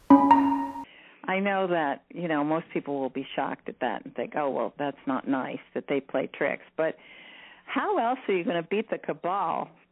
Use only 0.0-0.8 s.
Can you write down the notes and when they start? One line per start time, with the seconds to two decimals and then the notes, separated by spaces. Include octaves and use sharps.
0.10 C#4 B5
0.31 A#5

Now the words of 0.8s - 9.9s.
I know that, you know, most people will be shocked at that and think, "Oh, well, that's not nice that they play tricks." But how else are you going to beat the cabal